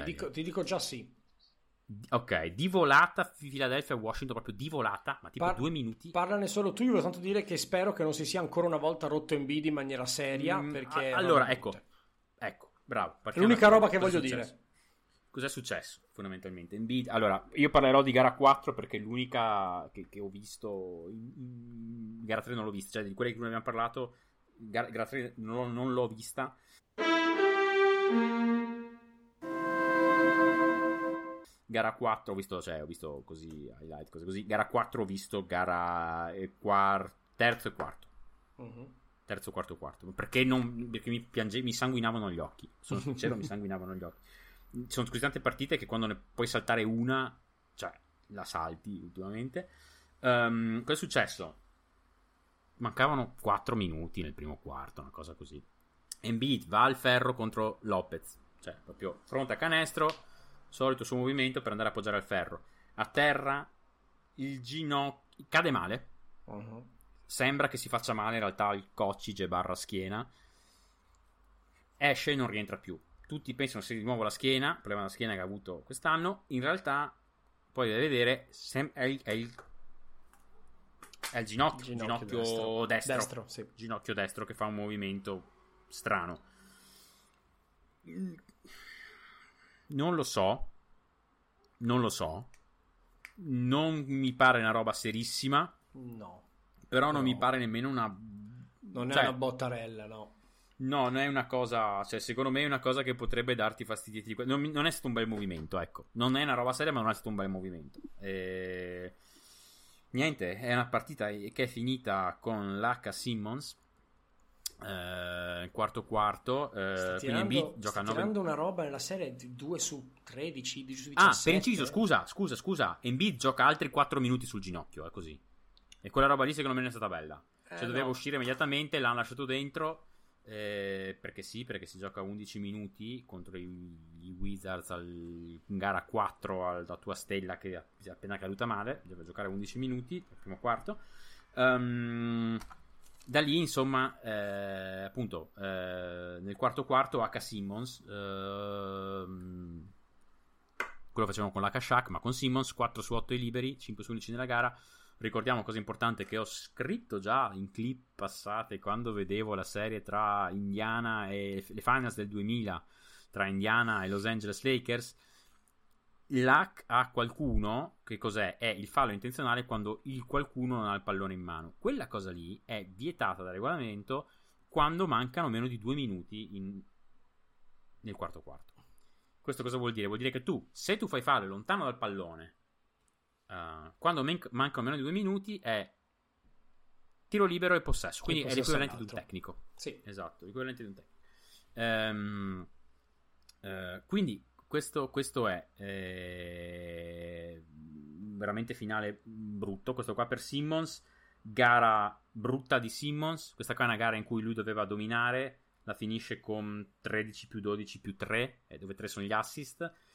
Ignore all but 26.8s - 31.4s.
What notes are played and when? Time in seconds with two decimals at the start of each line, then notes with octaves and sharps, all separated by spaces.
27.01 E4
27.37 G4
28.13 A#3
29.47 E4 C5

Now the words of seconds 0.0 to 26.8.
dico, ti dico già sì. Ok, di volata Philadelphia-Washington, proprio di volata, ma tipo Par- due minuti. Parlane solo tu, io voglio tanto dire che spero che non si sia ancora una volta rotto Embiid in maniera seria, Mm, perché... a- allora, ecco, ecco, bravo. È l'unica roba che voglio successo? dire. Cos'è successo fondamentalmente? Embiid, allora, io parlerò di gara 4 perché è l'unica che, che ho visto. In, in- gara 3 non l'ho vista, cioè di quelle di cui abbiamo parlato, gara, gara 3 non, non l'ho vista.